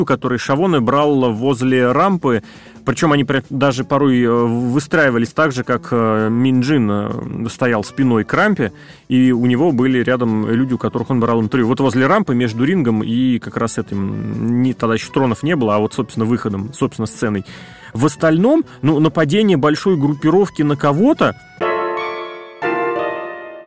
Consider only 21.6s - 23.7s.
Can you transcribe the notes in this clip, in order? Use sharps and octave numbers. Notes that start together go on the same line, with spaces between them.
F4 A4 C#5 D#5 E5
C#6 D6
E4 F4 G4 A#4 F5 A5
D5 D#5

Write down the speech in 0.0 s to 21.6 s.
которое Шавоны брал возле рампы, причем они даже порой э, выстраивались так же, как э, Минджин э, стоял спиной к рампе, и у него были рядом люди, у которых он брал интервью. Вот возле рампы между рингом и как раз этим, не, тогда еще тронов не было, а вот, собственно, выходом, собственно, сценой. В остальном, ну, нападение большой группировки на кого-то,